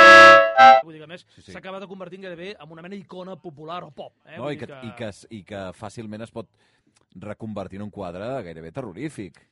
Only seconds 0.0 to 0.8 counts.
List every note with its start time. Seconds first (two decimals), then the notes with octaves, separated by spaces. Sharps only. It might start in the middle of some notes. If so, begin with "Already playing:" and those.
Already playing: C#5 E5
0.58 E5 G5